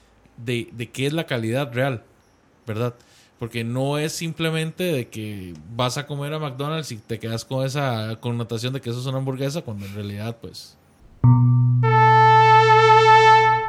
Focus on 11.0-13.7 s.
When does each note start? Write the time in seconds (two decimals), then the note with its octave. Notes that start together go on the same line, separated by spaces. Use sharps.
11.24 B2
11.85 A4